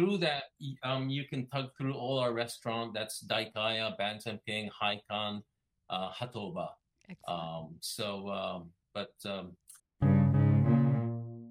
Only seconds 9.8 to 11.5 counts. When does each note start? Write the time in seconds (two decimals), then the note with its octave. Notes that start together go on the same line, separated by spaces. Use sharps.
10.02 G2 C#3
10.34 G#2 C#3
10.66 A#2 C#3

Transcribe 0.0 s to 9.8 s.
through that, um, you can tug through all our restaurant. That's Daikaya, Bantam King, Haikan, uh, Hatoba. Excellent. Um, so, um, but um,